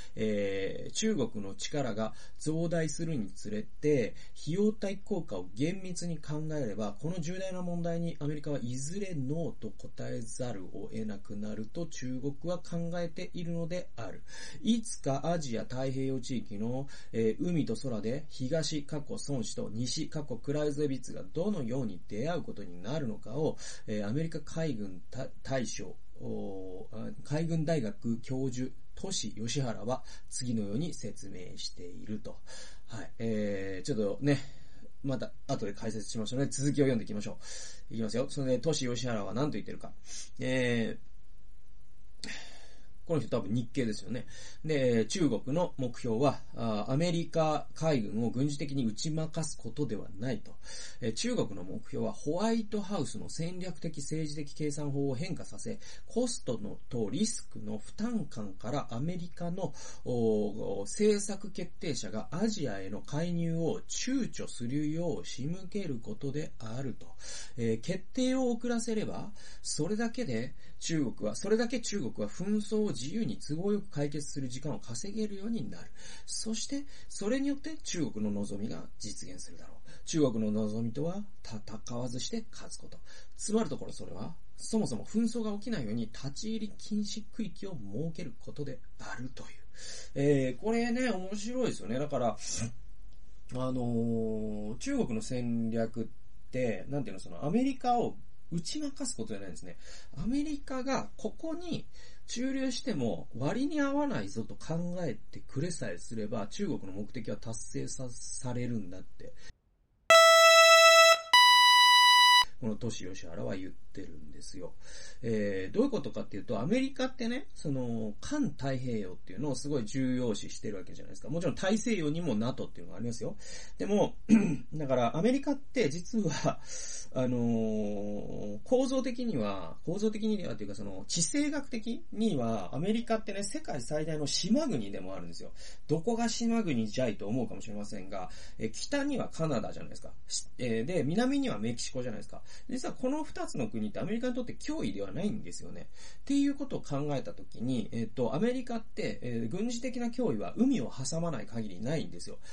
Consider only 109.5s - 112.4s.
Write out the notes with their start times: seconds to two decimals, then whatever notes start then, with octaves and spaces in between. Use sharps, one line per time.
110.10 E5 E6
111.33 B5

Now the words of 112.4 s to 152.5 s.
この都市吉原は言ってるんですよ。えー、どういうことかっていうと、アメリカってね、その、環太平洋っていうのをすごい重要視してるわけじゃないですか。もちろん大西洋にも NATO っていうのがありますよ。でも、だからアメリカって実は、あのー、構造的には、構造的にはっていうかその、地政学的にはアメリカってね、世界最大の島国でももあるんですよ。どこが島国じゃいと思うかもしれませんが、え北にはカナダじゃないですか。えで、南にはメキシコじゃないですか。実はこの二つの国ってアメリカにとって脅威ではないんですよね。っていうことを考えたときに、えっ、と、アメリカって、えー、軍事的な脅威は海を挟まない限りないんですよ。